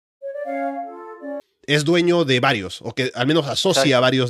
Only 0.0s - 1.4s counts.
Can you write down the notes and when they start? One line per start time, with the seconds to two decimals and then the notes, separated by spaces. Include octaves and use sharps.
0.21 C#5
0.33 D5
0.45 C#4 C#5 F5
0.83 F4 A4
1.20 C#4 D5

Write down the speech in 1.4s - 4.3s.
es dueño de varios, o que al menos asocia a varios